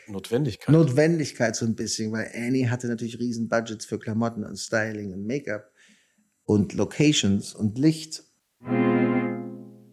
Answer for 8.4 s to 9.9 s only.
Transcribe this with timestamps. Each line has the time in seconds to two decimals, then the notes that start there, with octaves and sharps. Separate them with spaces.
8.65 B2 G#3 C4 F4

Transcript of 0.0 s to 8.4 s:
Notwendigkeit. Notwendigkeit so ein bisschen, weil Annie hatte natürlich riesen Budgets für Klamotten und Styling und Make-up und Locations und Licht